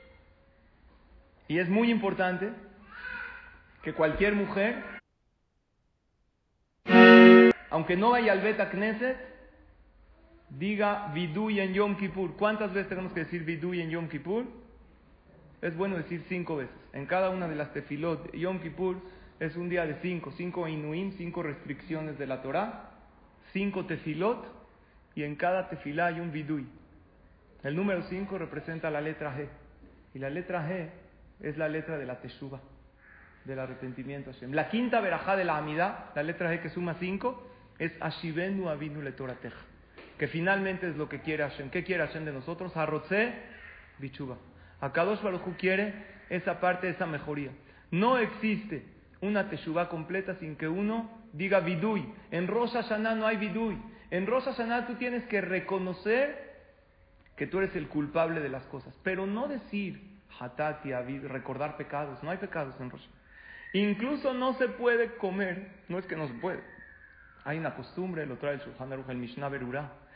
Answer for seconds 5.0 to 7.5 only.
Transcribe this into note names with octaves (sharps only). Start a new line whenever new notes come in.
F#3 A#3 F#4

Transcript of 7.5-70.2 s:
aunque no vaya al Beta Knesset, diga Viduy en Yom Kippur. ¿Cuántas veces tenemos que decir Viduy en Yom Kippur? Es bueno decir cinco veces. En cada una de las tefilot, Yom Kippur es un día de cinco, cinco inuim, cinco restricciones de la Torah, cinco tefilot, y en cada tefilá hay un Viduy. El número cinco representa la letra G, y la letra G es la letra de la Teshuva del arrepentimiento. La quinta verajá de la Amidad, la letra G que suma cinco, es Ashivenu Avinu Letorateja. Que finalmente es lo que quiere Hashem. ¿Qué quiere Hashem de nosotros? Arrotze bichuba. Akadosh Baruj quiere esa parte, esa mejoría. No existe una teshuva completa sin que uno diga vidui. En Rosa Hashanah no hay vidui. En Rosa Hashanah tú tienes que reconocer que tú eres el culpable de las cosas, pero no decir hatati, avid, recordar pecados. No hay pecados en Rosh Incluso no se puede comer, no es que no se puede. Hay una costumbre, lo trae el Shulchan Aruch, el Mishnah Berurah,